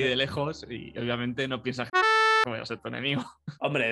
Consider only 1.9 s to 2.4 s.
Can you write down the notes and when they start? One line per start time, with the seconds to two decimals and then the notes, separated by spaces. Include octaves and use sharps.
1.94 F#4
2.02 A4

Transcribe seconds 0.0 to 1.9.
de lejos y obviamente no piensas